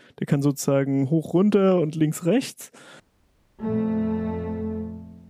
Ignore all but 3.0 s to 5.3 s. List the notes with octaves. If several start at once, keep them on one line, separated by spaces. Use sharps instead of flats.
F2 A#2 A3